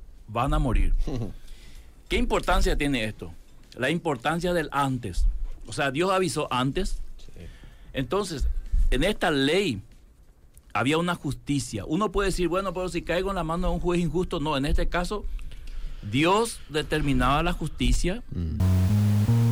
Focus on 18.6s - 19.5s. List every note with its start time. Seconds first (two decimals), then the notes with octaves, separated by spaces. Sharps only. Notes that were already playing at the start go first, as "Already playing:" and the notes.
Already playing: F#2
18.89 G#2
19.28 A#2